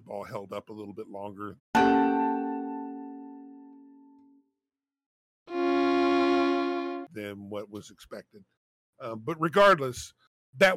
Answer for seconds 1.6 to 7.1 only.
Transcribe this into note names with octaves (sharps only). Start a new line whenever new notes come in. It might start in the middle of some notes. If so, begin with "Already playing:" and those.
A#3 C#4 G4 A4 F#5 G5 A5
C#4 F4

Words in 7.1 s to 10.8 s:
than what was expected. Um, but regardless, that